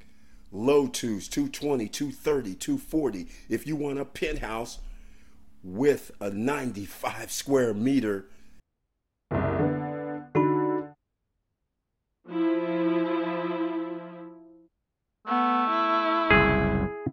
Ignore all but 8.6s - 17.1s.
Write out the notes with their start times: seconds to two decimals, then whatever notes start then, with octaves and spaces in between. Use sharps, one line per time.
9.31 F#1 C2
9.59 D3 B3
10.35 D3 D#4 F#4 B5
12.29 F3 E4
15.28 A3 B3
15.71 E4
16.30 F#1 C2 F#2 G#4